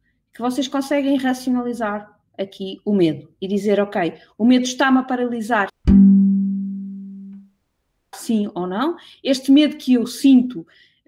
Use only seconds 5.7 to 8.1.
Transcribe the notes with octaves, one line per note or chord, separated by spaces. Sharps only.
G3 B3